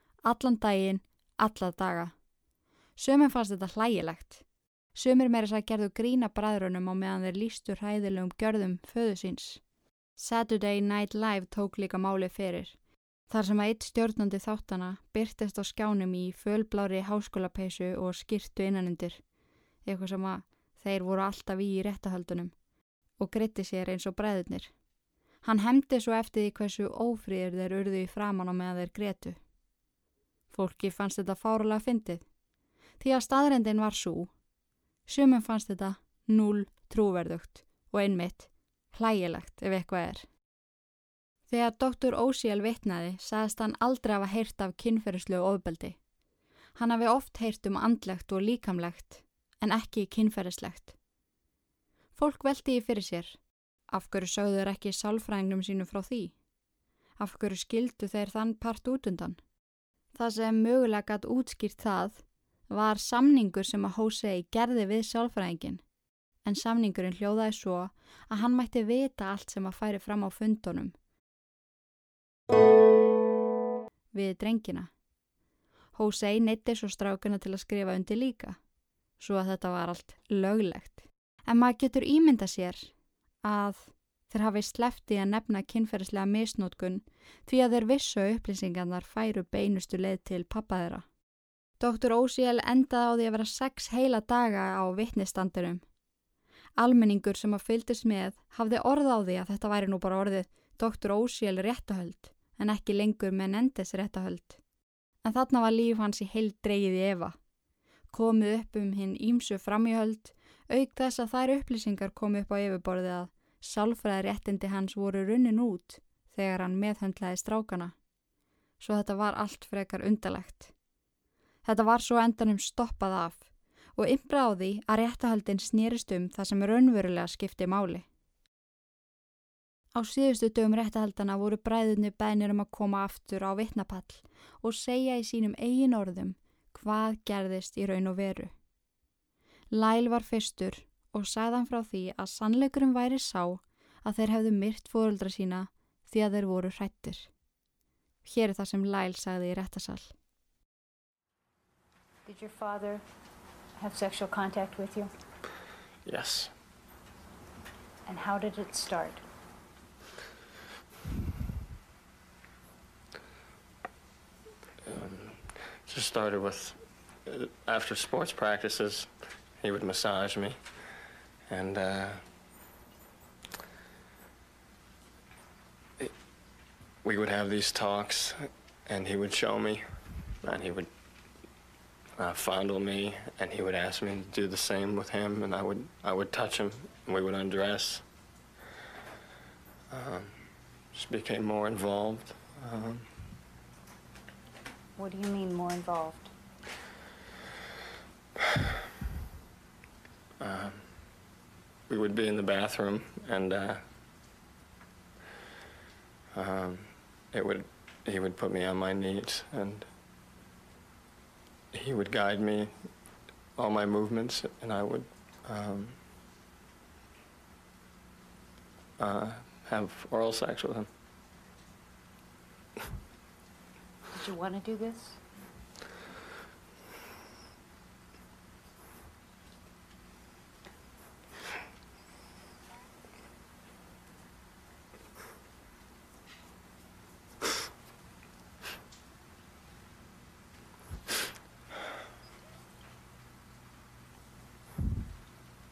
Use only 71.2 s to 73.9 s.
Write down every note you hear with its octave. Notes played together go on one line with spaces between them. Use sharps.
A3 B3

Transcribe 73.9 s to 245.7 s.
við drengina. Hosei neytti svo strákuna til að skrifa undir líka, svo að þetta var allt löglegt. En maður getur ímynda sér að Þeir hafi slefti að nefna kynferðislega misnótkun því að þeir vissu upplýsingarnar færu beinustu leið til pappa þeirra. Dr. Ósíel endaði á því að vera sex heila daga á vittnistandurum. Almenningur sem að fylgdist með hafði orð á því að þetta væri nú bara orðið Dr. Ósíel réttahöld en ekki lengur með nendes réttahöld. En þarna var líf hans í heil dreyið í Eva. Komið upp um hinn ímsu framíhöld, auk þess að þær upplýsingar komið upp á yfirborðið að Sálfræðiréttindi hans voru runnin út þegar hann meðhöndlaði strákana. Svo þetta var allt frekar undalegt. Þetta var svo endanum stoppað af og ymbra á því að réttahaldin snýrist um það sem raunverulega skipti máli. Á síðustu dögum réttahaldana voru bræðunni bænir um að koma aftur á vittnapall og segja í sínum eigin orðum hvað gerðist í raun og veru. Læl var fyrstur og sagðan frá því að sannleikurinn væri sá að þeir hefðu myrt fóruldra sína því að þeir voru hrættir. Hér er það sem Læl sagði í réttasal. Did your father have sexual contact with you? Yes. And how did it start? Just started with, uh, after sports practices, he would massage me. And uh, it- we would have these talks, and he would show me, and he would uh, fondle me, and he would ask me to do the same with him, and I would I would touch him, and we would undress. Um, just became more involved. Um, What do you mean more involved? um, we would be in the bathroom and uh, um, it would he would put me on my knees and he would guide me all my movements and I would um, uh, have oral sex with him. Did you want to do this?